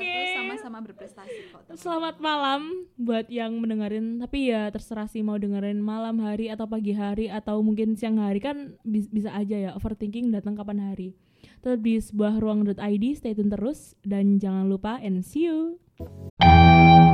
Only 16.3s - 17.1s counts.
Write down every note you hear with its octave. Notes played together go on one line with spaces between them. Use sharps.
E2 G5